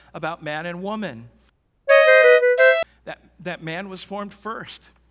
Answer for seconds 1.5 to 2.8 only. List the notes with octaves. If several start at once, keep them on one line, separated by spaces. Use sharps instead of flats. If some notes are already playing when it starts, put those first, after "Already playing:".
C#5 D#5
C5
B4
B4
C5 E5